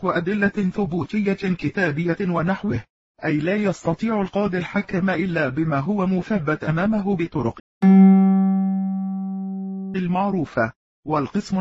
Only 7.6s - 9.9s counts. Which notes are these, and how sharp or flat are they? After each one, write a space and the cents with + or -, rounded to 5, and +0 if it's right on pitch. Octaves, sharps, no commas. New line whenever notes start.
G3 -35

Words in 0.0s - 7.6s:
وأدلة ثبوتية كتابية ونحوه. أي لا يستطيع القاضي الحكم إلا بما هو مثبت أمامه بطرق